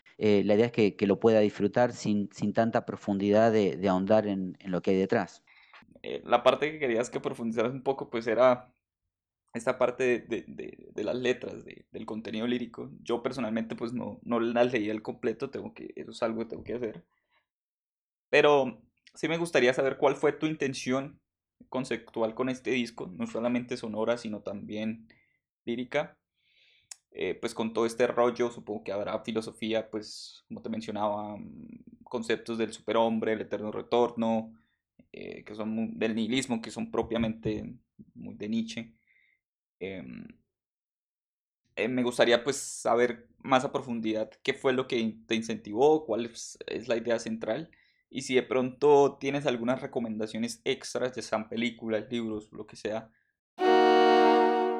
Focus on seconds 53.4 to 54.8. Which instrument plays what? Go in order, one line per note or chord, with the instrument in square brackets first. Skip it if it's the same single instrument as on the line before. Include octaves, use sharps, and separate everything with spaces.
[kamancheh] A#3 D#4 [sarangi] F#4